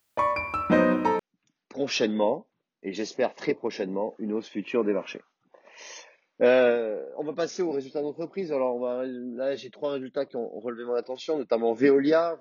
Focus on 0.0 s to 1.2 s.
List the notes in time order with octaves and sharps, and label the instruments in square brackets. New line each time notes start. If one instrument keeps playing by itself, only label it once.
[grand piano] D5 B5 C#6
D7
E6
F#3 B3 D#4 C5 D#5
A4 A#5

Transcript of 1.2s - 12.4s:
prochainement, et j'espère très prochainement, une hausse future des marchés. Euh, on va passer aux résultats d'entreprise. Alors, on va, là, j'ai trois résultats qui ont relevé mon attention, notamment Veolia.